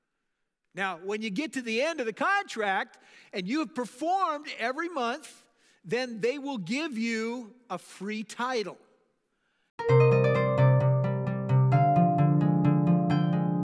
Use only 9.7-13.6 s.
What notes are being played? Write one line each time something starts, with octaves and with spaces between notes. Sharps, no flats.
A#4
C3 C5
D#5
G3 D#5
D5
G3 C5
C3 D5
C3
G3
G3
C3
D3 F5
F3
D3
G#3
D3
F3
D3 G5
G#3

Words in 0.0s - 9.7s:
Now, when you get to the end of the contract and you have performed every month, then they will give you a free title.